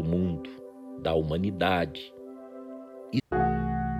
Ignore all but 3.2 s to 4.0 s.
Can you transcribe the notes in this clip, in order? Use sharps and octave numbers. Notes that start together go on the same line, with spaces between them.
C2 C3 E3 A3 F#4 G#4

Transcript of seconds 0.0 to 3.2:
mundo, da humanidade e